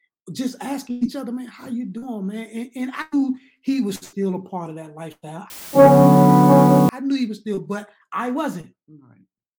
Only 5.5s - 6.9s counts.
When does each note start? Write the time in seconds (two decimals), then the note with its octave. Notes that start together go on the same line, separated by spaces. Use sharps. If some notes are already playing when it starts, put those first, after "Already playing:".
5.74 D3 F#3 B3 C#4
6.45 C#4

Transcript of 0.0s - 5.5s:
just asking each other, man, how you doing, man? And, and I knew he was still a part of that lifestyle.